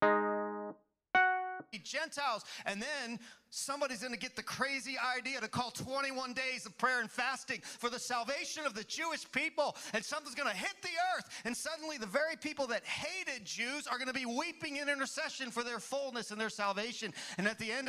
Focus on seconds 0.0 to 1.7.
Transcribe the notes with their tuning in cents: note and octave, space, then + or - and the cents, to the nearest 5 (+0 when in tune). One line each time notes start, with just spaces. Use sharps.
G#3 +0 D#4 -5
F#4 +0 F#5 +0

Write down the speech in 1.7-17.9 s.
be Gentiles. And then somebody's going to get the crazy idea to call 21 days of prayer and fasting for the salvation of the Jewish people. And something's going to hit the earth. And suddenly, the very people that hated Jews are going to be weeping in intercession for their fullness and their salvation. And at the end